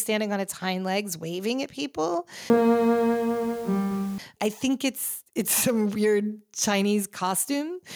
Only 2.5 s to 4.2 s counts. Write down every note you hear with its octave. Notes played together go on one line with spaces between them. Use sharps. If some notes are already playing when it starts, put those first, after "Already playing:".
Already playing: A#3
G3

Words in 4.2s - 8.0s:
I think it's it's some weird Chinese costume